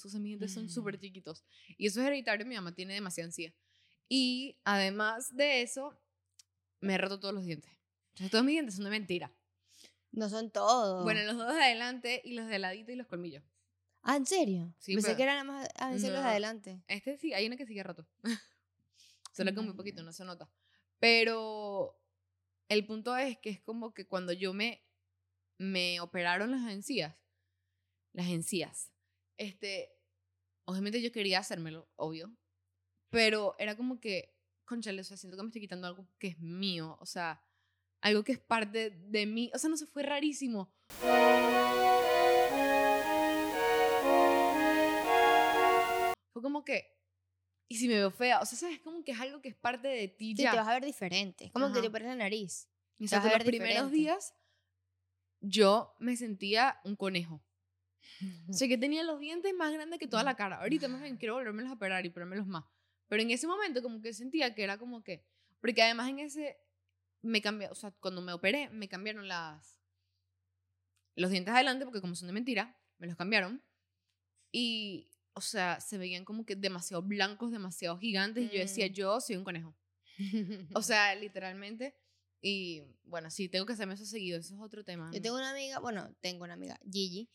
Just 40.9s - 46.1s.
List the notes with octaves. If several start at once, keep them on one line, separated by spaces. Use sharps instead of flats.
B3 F4 A#4 D#5 F#5
F#4 B4 F#5
F4 B4 D#5 F#5
C#4 G#4 D#5 G#5
D#4 G#4 D#5
D#4 A#4 C#5 F#5
C#4 F4 A#4 D#5
D#4 G#4 D#5
D#4 F#4 A#4 F5 G#5
F#4 A#4 F5